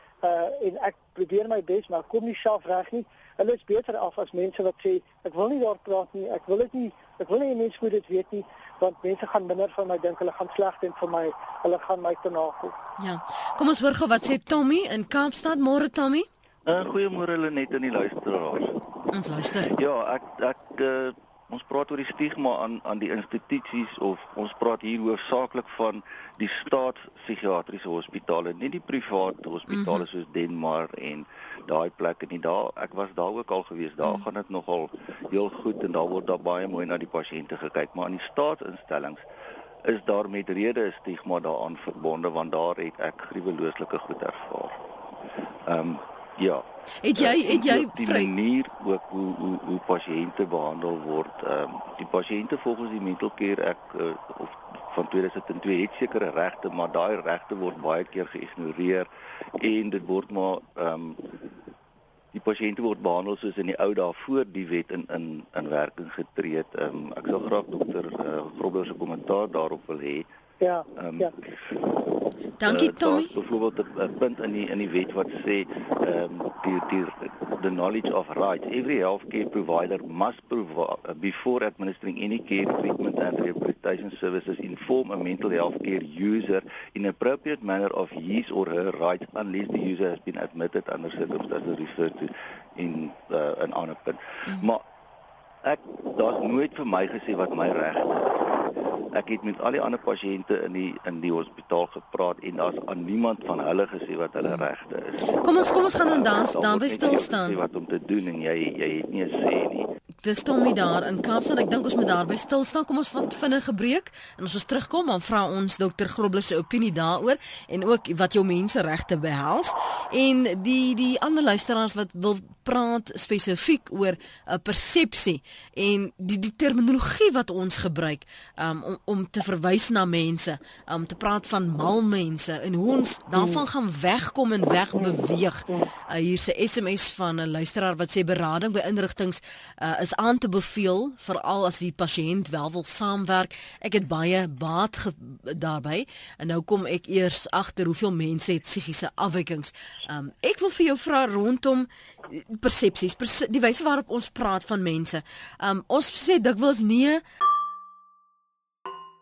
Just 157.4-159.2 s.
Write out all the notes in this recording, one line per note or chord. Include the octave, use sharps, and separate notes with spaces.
D6
C6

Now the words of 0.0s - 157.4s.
Uh en ek probeer my bes, maar kom nie self reg nie. Hulle is beter af as mense wat sê, ek wil nie daar praat nie, ek wil dit nie, ek wil nie mense moet dit weet nie want mense gaan minder van my dink hulle gaan sleg dink vir my hulle gaan my te nakom. Ja. Kom ons hoor gou wat sê Tommy in Kaapstad môre Tommy? 'n uh, Goeiemôre hulle net in die luisteraars. Ons luister. Ja, ek ek uh, ons praat oor die stigma aan aan die instituties of ons praat hier hoofsaaklik van die staatspsigiatriese hospitale, nie die private hospitale mm -hmm. soos Denmar en daai plekke nie. Daar ek was daar ook al gewees. Daar mm -hmm. gaan dit nogal heel goed en daar word daar baie mooi na die pasiënte gekyk, maar aan die staatsinstellings is daar met rede stigma daaraan verbonde want daar het ek gruwelooslike goed ervaar. Ehm um, ja, Het jy het jy die vry... manier ook hoe hoe hoe pasiënte behandel word. Ehm um, die pasiënte volgens die mental care ek uh, of van 2002 het sekere regte, maar daai regte word baie keer geïgnoreer en dit word maar ehm um, die pasiënte word behandel soos in die ou dae voor die wet in in in werking getree het. Ehm um, ek sal graag dokter uh, Grobler se kommentaar daarop wil hê. Ja. Um, ja. Dankie uh, Tommy. Byvoorbeeld 'n punt in die in die wet wat sê ehm um, die die the knowledge of rights every healthcare provider must provide uh, before administering any care treatment and rehabilitation services inform a mental health care user in appropriate manner of his or her rights unless the user has been admitted under circumstances referred to in uh, an ander punt. Mm. Maar ek daar's nooit vir my gesê wat my regte is ek het met al die ander pasiënte in die in die hospitaal gepraat en daar's aan niemand van hulle gesê wat hulle regte is. Kom ons kom ons gaan dan dans dan by stil staan. Wat om te doen en jy jy het nie 'n sê nie. Dis Tommy daar in Kaapstad. Ek dink ons moet daarby stil staan. Kom ons vat vinnige breek en ons ons terugkom dan vra ons dokter Grobler se opinie daaroor en ook wat jou menseregte behels en die die ander luisteraars wat wil praat spesifiek oor 'n uh, persepsie en die die terminologie wat ons gebruik um, om om te verwys na mense, om te praat van mal mense en hoe ons daarvan gaan wegkom en wegbeweeg. Uh, hier's 'n SMS van 'n luisteraar wat sê berading by inrigtinge uh, is aan te beveel veral as die pasiënt wel wil saamwerk. Ek het baie baat daarbey en nou kom ek eers agter hoeveel mense het psigiese afwykings. Um, ek wil vir jou vra rondom persepsies, perse die wyse waarop ons praat van mense. Um, ons sê dikwels nee,